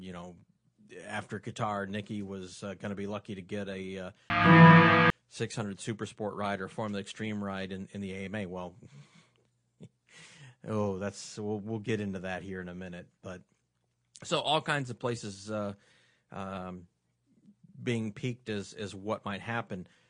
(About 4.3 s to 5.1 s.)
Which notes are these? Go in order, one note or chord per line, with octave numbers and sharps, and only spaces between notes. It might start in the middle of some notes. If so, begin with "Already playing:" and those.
Already playing: G#2 F3 A#3
E3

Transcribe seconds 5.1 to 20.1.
600 Super Sport ride or Formula Extreme ride in, in the AMA. Well, oh, that's we'll, we'll get into that here in a minute. But so all kinds of places uh, um, being peaked as as what might happen.